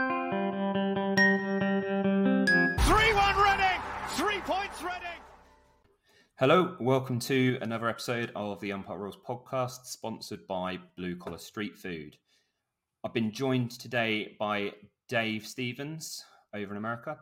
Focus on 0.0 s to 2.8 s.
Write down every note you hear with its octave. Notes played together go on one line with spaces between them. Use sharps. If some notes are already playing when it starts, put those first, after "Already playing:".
Already playing: C4 G6
F4
G3
G3
G3
G3
G3 A#6
G3
G3
G3
G3
C4
F3 G#6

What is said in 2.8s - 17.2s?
3-1 Reading. Three points Reading. Hello, welcome to another episode of the Umpire Rules podcast, sponsored by Blue Collar Street Food. I've been joined today by Dave Stevens over in America.